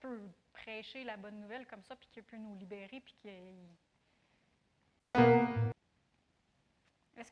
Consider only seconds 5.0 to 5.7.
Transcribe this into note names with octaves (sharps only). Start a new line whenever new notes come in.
B3
B2 A#3
A2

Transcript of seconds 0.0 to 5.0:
peut prêcher la bonne nouvelle comme ça, puis qu'il peut nous libérer, puis qu'il